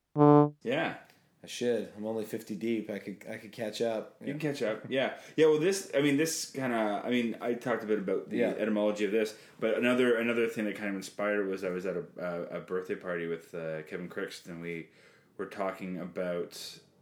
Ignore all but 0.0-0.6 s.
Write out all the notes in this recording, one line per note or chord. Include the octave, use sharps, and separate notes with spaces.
D3